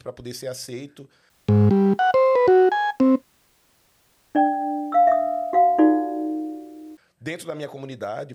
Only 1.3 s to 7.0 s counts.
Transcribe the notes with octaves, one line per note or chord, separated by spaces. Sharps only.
G#2
G3
F#5
C5
B4
F#4
G#5
C4
D4 D5 G5
F5 E6
E5 D#6
F#4 F5 F#5
D#4 F4 F#4 A4 D5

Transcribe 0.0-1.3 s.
para poder ser aceito